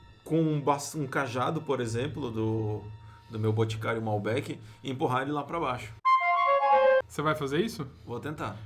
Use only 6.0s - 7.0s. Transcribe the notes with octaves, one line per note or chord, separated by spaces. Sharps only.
C6
F5
C#6
C#5
G#5
C5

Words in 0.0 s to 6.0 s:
com um, um cajado, por exemplo, do, do meu boticário Malbec e empurrar ele lá pra baixo.